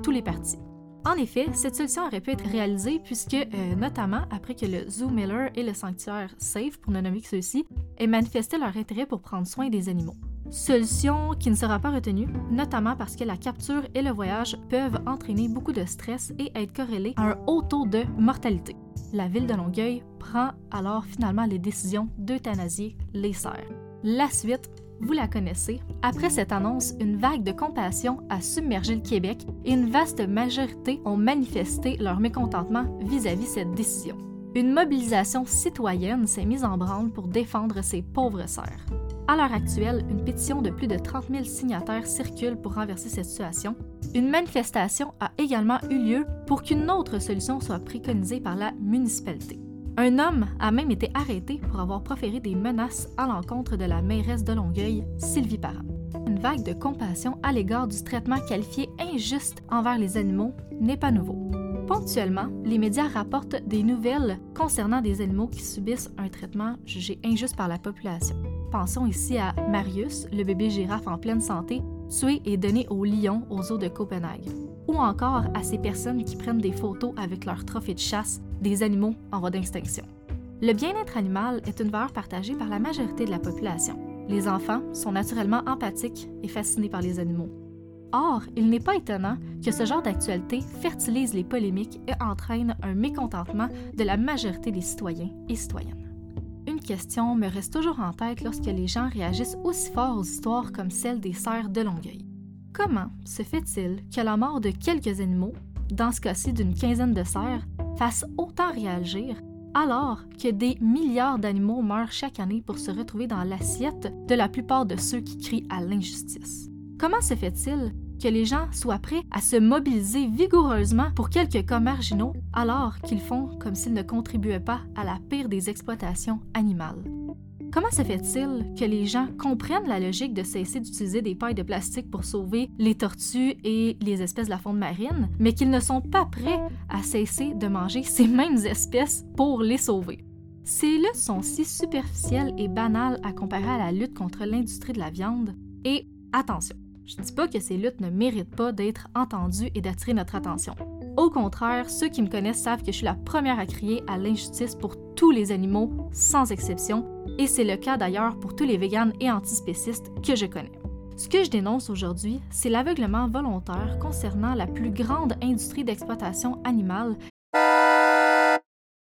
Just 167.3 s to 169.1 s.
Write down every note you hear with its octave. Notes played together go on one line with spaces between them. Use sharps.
D#4 B4 F5 F#5 A5 B5